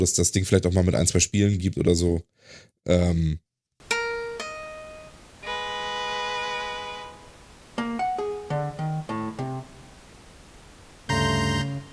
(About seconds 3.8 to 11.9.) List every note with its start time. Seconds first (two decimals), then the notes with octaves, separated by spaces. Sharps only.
3.91 A#4
4.40 D#5
5.43 G#3 B4
7.78 A#3
7.99 F#5
8.18 G#4
8.50 D3
8.79 D#3
9.09 A2
9.39 C3
11.09 D2 G2 C#3 A3 A#5 C6 G6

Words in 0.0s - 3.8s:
das das Ding vielleicht auch mal mit ein, zwei Spielen gibt oder so. Ähm,